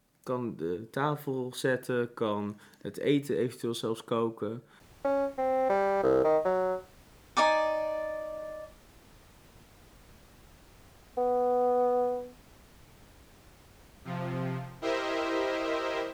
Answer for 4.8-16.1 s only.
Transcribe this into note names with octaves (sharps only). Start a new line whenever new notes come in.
C#4
C4
G3
C2
D#3
F#3
D#4 D5 G#5 D6
B3
C3 F3
E4 G4 A#4 C5 D#5 E5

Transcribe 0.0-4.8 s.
kan de tafel zetten, kan het eten eventueel zelfs koken.